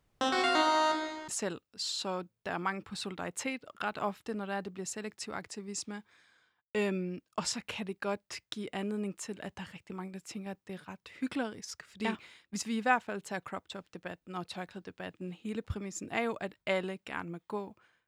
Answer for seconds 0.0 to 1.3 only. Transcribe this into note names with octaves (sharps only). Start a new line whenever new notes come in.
C4
F#4
F5
D#4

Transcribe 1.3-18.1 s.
selv. Så der er mange på solidaritet ret ofte, når der er, det bliver selektiv aktivisme. Øhm, og så kan det godt give anledning til, at der er rigtig mange, der tænker, at det er ret hyklerisk. Fordi Ja. hvis vi i hvert fald tager crop top-debatten og tørklæde-debatten, hele præmissen er jo, at alle gerne må gå